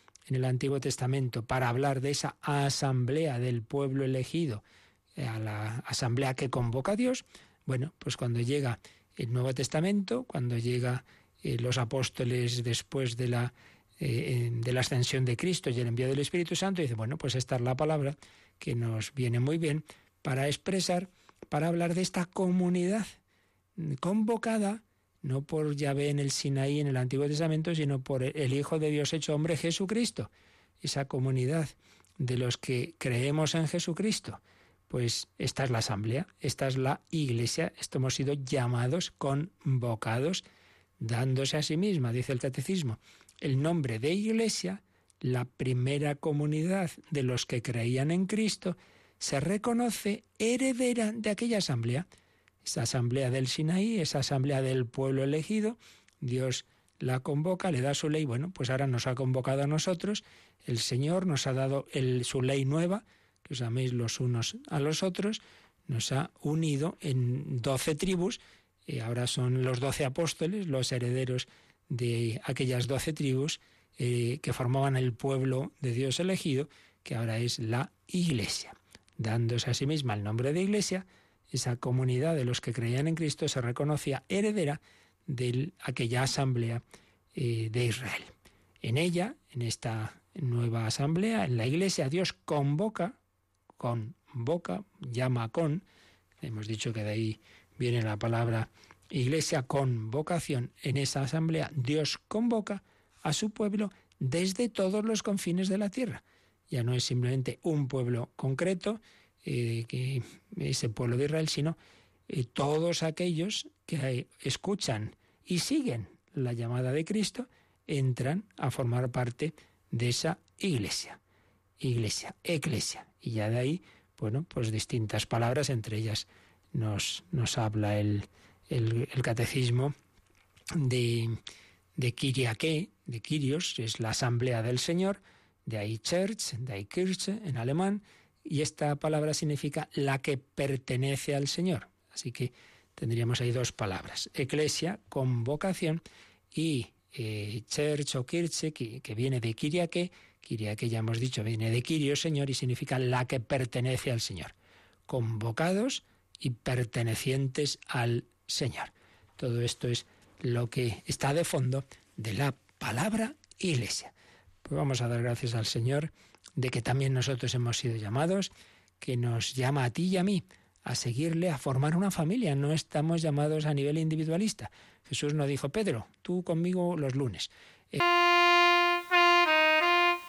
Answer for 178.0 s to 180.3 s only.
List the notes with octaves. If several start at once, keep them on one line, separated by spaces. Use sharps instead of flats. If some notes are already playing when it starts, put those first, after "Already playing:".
Already playing: F4
F4
D#4
F4